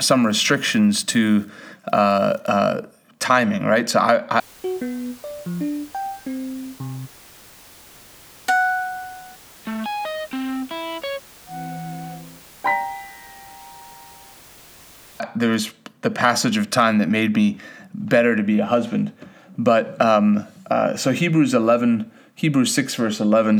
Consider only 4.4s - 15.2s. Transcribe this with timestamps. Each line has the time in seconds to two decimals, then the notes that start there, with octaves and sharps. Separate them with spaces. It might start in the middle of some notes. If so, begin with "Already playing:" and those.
4.64 F#4
4.81 B3
5.24 D5
5.46 F3
5.61 D4
5.95 G5
6.26 C4
6.80 C3
8.48 F#5
9.67 A3
9.86 G#5
10.05 D#5
10.33 C4
10.71 E4
11.03 C#5
11.47 E3 C4 F#5
12.64 G5 A#5 B6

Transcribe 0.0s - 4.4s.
some restrictions to uh, uh, timing, right? So I,